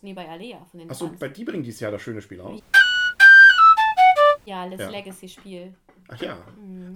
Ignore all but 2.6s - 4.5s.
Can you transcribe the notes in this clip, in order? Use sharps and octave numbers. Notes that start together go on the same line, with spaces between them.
G6
F#6
G6
F#6
E6
A5
F#5
D5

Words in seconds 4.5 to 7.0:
Ja, das Legacy-Spiel. Ach ja. Mhm.